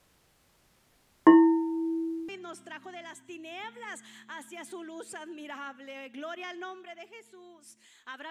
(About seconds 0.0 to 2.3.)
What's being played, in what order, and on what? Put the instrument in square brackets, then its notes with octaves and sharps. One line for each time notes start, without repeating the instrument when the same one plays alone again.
[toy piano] E4